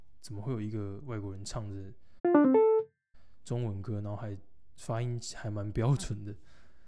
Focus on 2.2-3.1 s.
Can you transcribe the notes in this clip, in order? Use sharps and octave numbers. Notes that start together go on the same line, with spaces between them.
F4
D4
C4
A4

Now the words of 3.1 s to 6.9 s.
中文歌，然后还发音还蛮标准的？